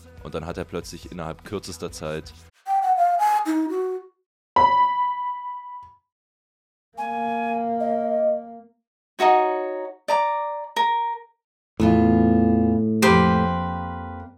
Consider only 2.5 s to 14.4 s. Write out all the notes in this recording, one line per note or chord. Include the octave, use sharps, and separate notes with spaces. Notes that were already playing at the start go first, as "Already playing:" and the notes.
G5
F#5
F5
G#5
D#4
F#4
B5
A#3 G#5
D#5
D#4 E4 F#4 C#5
D5 A#5 D6
A#4
E2 A2 E3 F4
F2 A#3 G4 B4 C5